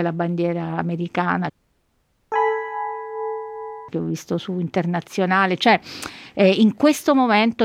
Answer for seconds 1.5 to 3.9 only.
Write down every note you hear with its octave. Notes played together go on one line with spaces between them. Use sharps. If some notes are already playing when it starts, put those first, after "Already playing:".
A4 G#5 B5